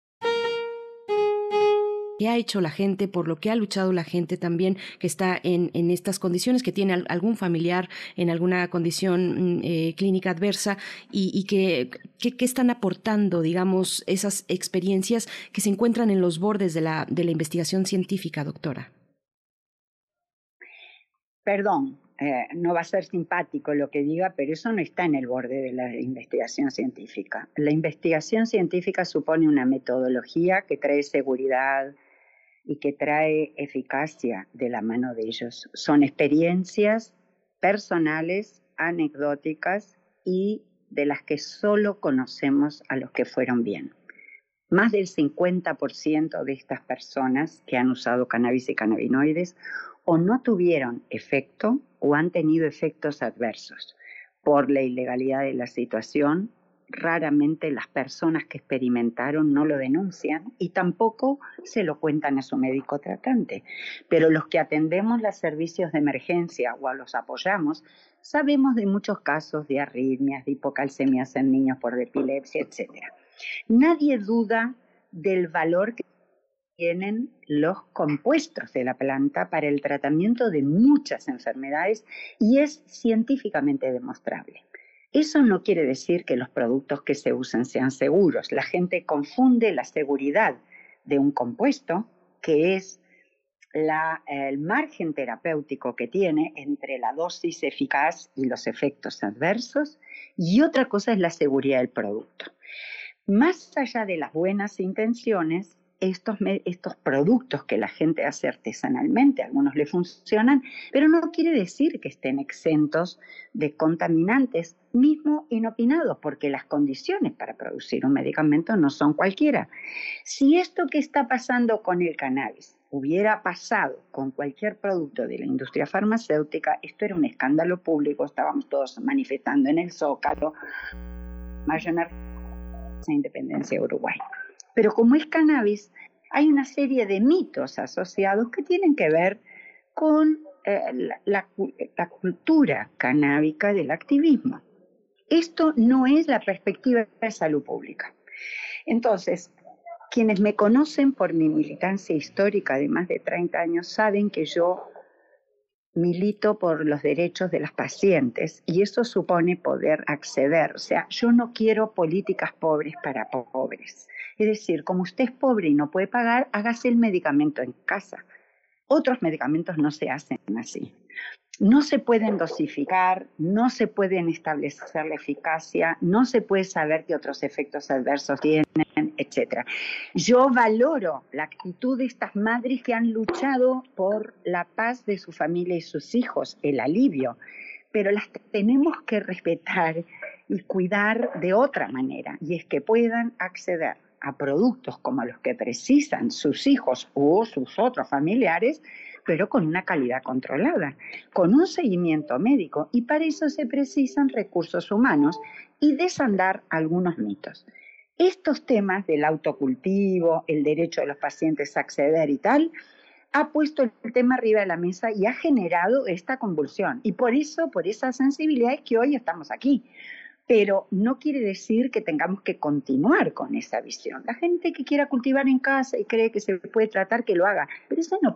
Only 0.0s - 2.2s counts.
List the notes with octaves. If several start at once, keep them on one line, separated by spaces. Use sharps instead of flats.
A#4
G#4
G#4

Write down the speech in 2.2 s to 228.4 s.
ha hecho la gente, por lo que ha luchado la gente también que está en, en estas condiciones, que tiene algún familiar en alguna condición mm, eh, clínica adversa y, que, están aportando, digamos, esas experiencias que se encuentran en los bordes de la, de la investigación científica, doctora. Perdón, eh, no va a ser simpático lo que diga, pero eso no está en el borde de la investigación científica. La investigación científica supone una metodología que trae seguridad y que trae eficacia de la mano de ellos. Son experiencias personales, anecdóticas y de las que solo conocemos a los que fueron bien. Más del 50% de estas personas que han usado cannabis y cannabinoides o no tuvieron efecto o han tenido efectos adversos. Por la ilegalidad de la situación, raramente las personas que experimentaron no lo denuncian y tampoco se lo cuentan a su médico tratante. Pero los que atendemos los servicios de emergencia o los apoyamos, sabemos de muchos casos de arritmias, de hipocalcemias en niños por epilepsia, etc. Nadie duda del valor que tienen los compuestos de la planta para el tratamiento de muchas enfermedades y es científicamente demostrable. Eso no quiere decir que los productos que se usan sean seguros. La gente confunde la seguridad de un compuesto, que es el margen terapéutico que tiene entre la dosis eficaz y los efectos adversos, y otra cosa es la seguridad del producto. Más allá de las buenas intenciones, estos, estos productos que la gente hace artesanalmente, algunos le funcionan, pero no quiere decir que estén exentos de contaminantes, mismo inopinados, porque las condiciones para producir un medicamento no son cualquiera. Si esto que está pasando con el cannabis hubiera pasado con cualquier producto de la industria farmacéutica, esto era un escándalo público, estábamos todos manifestando en el Zócalo, mayor independencia de Uruguay. Pero como es cannabis, hay una serie de mitos asociados que tienen que ver con eh, la, cultura canábica del activismo. Esto no es la perspectiva de salud pública. Entonces, quienes me conocen por mi militancia histórica de más de 30 años saben que yo milito por los derechos de las pacientes y eso supone poder acceder. O sea, yo no quiero políticas pobres para pobres. Es decir, como usted es pobre y no puede pagar, hágase el medicamento en casa. Otros medicamentos no se hacen así. No se pueden dosificar, no se pueden establecer la eficacia, no se puede saber qué otros efectos adversos tienen, etc. Yo valoro la actitud de estas madres que han luchado por la paz de su familia y sus hijos, el alivio, pero las tenemos que respetar y cuidar de otra manera, y es que puedan acceder a productos como los que precisan sus hijos o sus otros familiares, pero con una calidad controlada, con un seguimiento médico y para eso se precisan recursos humanos y desandar algunos mitos. Estos temas del autocultivo, el derecho de los pacientes a acceder y tal, ha puesto el tema arriba de la mesa y ha generado esta convulsión. Y por eso, por esa sensibilidad es que hoy estamos aquí pero no quiere decir que tengamos que continuar con esa visión. La gente que quiera cultivar en casa y cree que se puede tratar, que lo haga, pero eso no